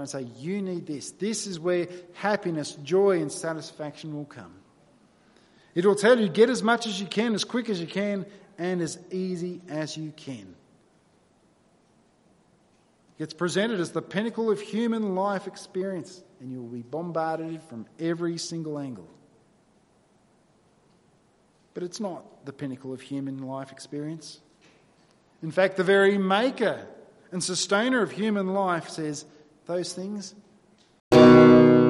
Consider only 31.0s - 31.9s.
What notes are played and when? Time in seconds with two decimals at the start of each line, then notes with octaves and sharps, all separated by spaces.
31.12 B2 D#3 D6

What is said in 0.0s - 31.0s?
and say, You need this. This is where happiness, joy, and satisfaction will come. It will tell you, Get as much as you can, as quick as you can, and as easy as you can. It's presented as the pinnacle of human life experience, and you will be bombarded from every single angle. But it's not the pinnacle of human life experience. In fact, the very maker and sustainer of human life says those things,